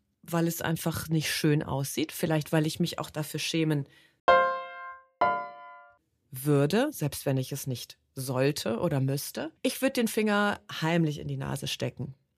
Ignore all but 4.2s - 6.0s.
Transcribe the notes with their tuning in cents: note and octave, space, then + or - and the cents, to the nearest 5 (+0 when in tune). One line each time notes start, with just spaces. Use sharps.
C5 +10 F5 +0
D5 -10 F5 +10 B5 +35